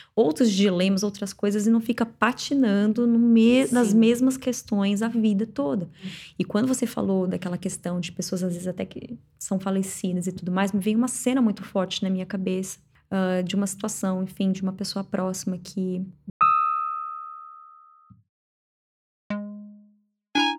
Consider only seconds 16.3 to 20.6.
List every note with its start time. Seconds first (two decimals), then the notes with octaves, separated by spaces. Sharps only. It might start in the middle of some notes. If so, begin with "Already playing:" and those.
16.41 D#6 E6
19.30 G#3
20.35 D4 E4 G#5 A#5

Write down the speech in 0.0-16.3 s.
outros dilemas, outras coisas e não fica patinando no me nas Sim. mesmas questões a vida toda. E quando você falou daquela questão de pessoas às vezes até que são falecidas e tudo mais, me veio uma cena muito forte na minha cabeça. ah, de uma situação, enfim, de uma pessoa próxima que